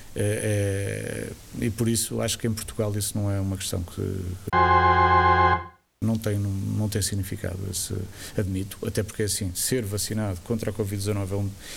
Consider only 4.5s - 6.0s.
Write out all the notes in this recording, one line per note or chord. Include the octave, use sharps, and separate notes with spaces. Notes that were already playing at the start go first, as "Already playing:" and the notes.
F2 F#4 C5 G5 G#5 C6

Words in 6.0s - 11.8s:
não tem, não, não tem significado, esse, admito, até porque assim, ser vacinado contra a Covid-19 é, um,